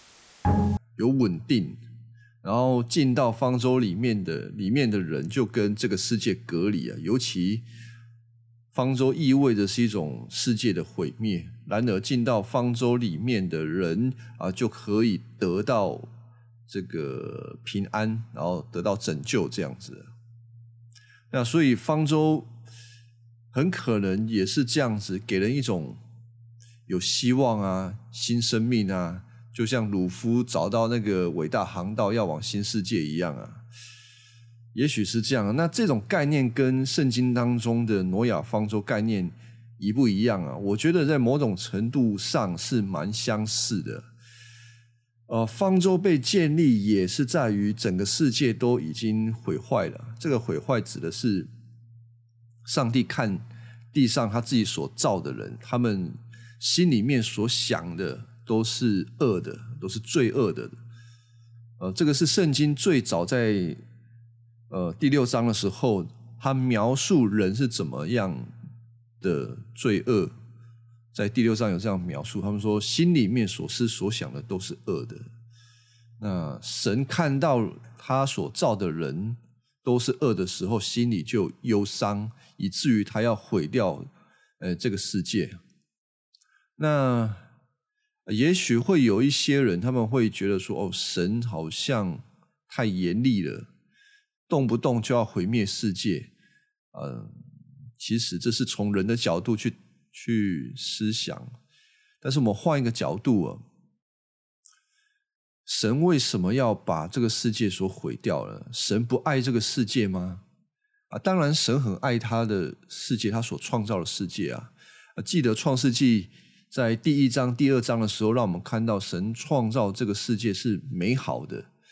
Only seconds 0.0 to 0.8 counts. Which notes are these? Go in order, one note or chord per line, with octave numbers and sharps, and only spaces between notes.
F#2 C#3 G#3 G#5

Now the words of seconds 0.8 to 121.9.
有稳定。然后进到方舟里面的里面的人就跟这个世界隔离啊，尤其方舟意味着是一种世界的毁灭。然而进到方舟里面的人啊，就可以得到这个平安，然后得到拯救这样子。那所以方舟很可能也是这样子，给人一种有希望啊，新生命啊。就像鲁夫找到那个伟大航道要往新世界一样啊，也许是这样。那这种概念跟圣经当中的挪亚方舟概念一不一样啊？我觉得在某种程度上是蛮相似的。呃，方舟被建立也是在于整个世界都已经毁坏了。这个毁坏指的是上帝看地上他自己所造的人，他们心里面所想的。都是恶的，都是罪恶的。呃，这个是圣经最早在呃第六章的时候，他描述人是怎么样的罪恶，在第六章有这样描述。他们说，心里面所思所想的都是恶的。那神看到他所造的人都是恶的时候，心里就忧伤，以至于他要毁掉呃这个世界。那。也许会有一些人，他们会觉得说：“哦，神好像太严厉了，动不动就要毁灭世界。”呃，其实这是从人的角度去去思想。但是我们换一个角度啊，神为什么要把这个世界所毁掉了？神不爱这个世界吗？啊，当然，神很爱他的世界，他所创造的世界啊。记得创世纪。在第一章、第二章的时候，让我们看到神创造这个世界是美好的。